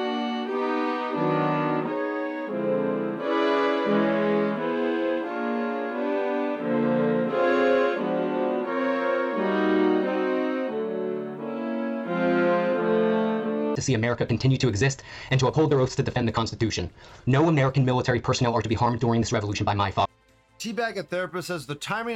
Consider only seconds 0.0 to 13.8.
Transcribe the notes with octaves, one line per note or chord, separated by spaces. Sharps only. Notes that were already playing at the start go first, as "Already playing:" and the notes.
Already playing: A#3 D4 F#4
B3 D#4 G4
D#3 F#3 B3 D4
B3 D#4 G#4 C#5
D3 F3 G#3 C4 E4
C#4 E4 G#4 B4 D5
E3 G#3 C#4
B3 E4 G#4 C5
A#3 D4 F4 G#4 C#5
B3 D4 G4
D3 F3 A#3
C4 F4 G#4 C#5
F3 G#3 B3 D4 F#4
C4 F4 A#4 C#5
G3 A#3 D#4 F#4
C4 D#4 F#4
D3 F#3 A3
A#3 C#4 E4
F3 G#3 C4 F4
D3 F3 A3
A3 D4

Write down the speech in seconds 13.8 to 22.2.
to see America continue to exist and to uphold their oaths to defend the Constitution. No American military personnel are to be harmed during this revolution by my father. Teabag a therapist says the timing